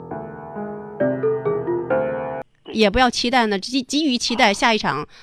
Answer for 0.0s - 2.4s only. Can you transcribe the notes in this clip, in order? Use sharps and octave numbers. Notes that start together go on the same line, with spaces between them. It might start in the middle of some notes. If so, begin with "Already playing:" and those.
Already playing: E1
D2
G#3
C3 D5
A4
E1 G#4
F4
D2 C5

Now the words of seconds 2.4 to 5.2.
也不要期待呢，急急于期待下一场